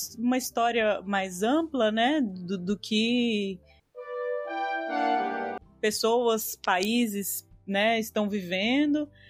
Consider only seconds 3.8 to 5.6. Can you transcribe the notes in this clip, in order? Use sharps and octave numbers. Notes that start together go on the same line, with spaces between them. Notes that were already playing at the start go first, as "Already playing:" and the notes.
B4 D5
E4 G5
A#3 D4 F5 F#5
G#2 E3 G3 A#3 B3 G4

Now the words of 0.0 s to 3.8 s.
uma história mais ampla, né? Do, do que